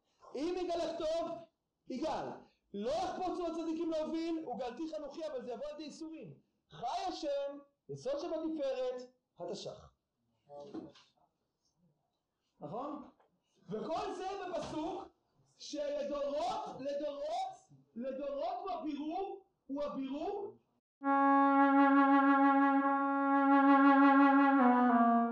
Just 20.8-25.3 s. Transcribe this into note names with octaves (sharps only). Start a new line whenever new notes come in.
C#4
C#4
B3
A#3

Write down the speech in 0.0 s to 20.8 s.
אם יגלך טוב, יגאל. לא יחפוצו הצדיקים להוביל, וגאלתיך אנוכי, אבל זה יבוא על ידי ייסורים. חי השם, יסוד שבתפארת, התש"ח. נכון? וכל זה בפסוק שלדורות, לדורות, לדורות הוא הבירור, הוא הבירור